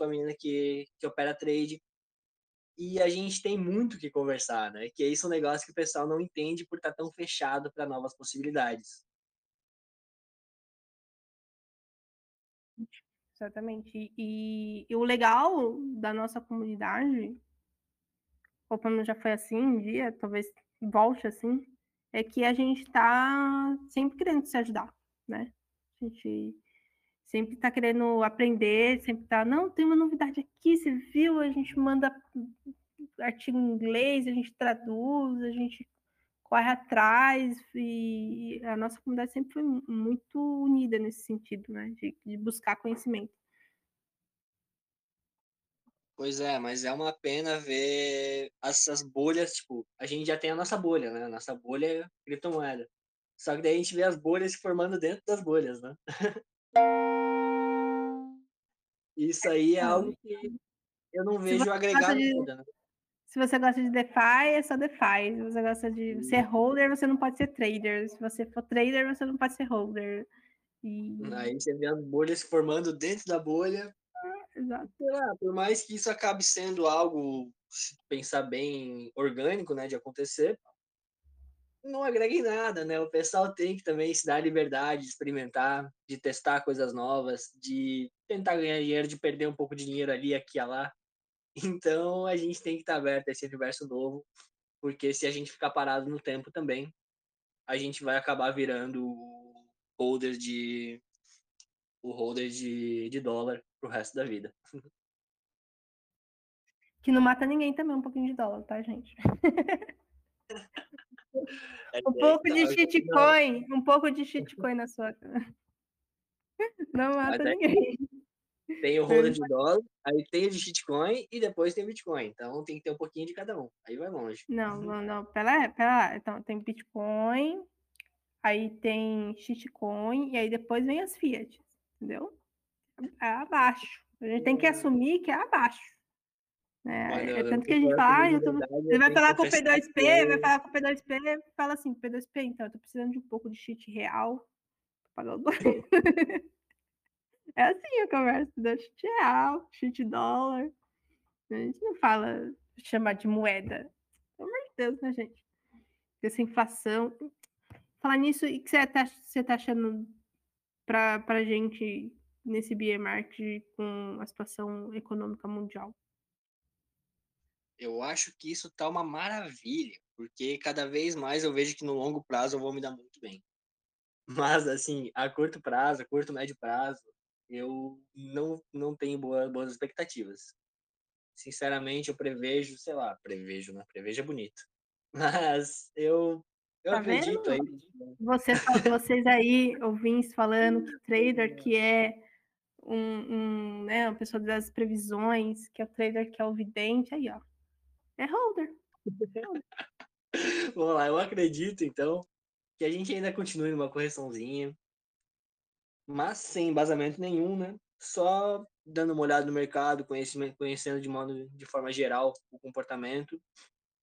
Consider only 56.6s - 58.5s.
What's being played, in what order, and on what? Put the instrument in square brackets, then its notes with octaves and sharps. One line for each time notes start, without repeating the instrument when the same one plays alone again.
[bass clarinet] C4 [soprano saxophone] A#4 [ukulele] F5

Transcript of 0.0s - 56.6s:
a menina que, que opera trade. E a gente tem muito que conversar, né? Que é isso um negócio que o pessoal não entende por estar tão fechado para novas possibilidades. Exatamente. E, e, o legal da nossa comunidade, ou pelo menos já foi assim um dia, talvez volte assim, é que a gente está sempre querendo se ajudar, né? A gente sempre está querendo aprender, sempre está, não, tem uma novidade aqui, você viu? A gente manda artigo em inglês, a gente traduz, a gente corre atrás e a nossa comunidade sempre foi muito unida nesse sentido, né, de, de, buscar conhecimento. Pois é, mas é uma pena ver essas bolhas, tipo, a gente já tem a nossa bolha, né, a nossa bolha é criptomoeda, só que daí a gente vê as bolhas se formando dentro das bolhas, né.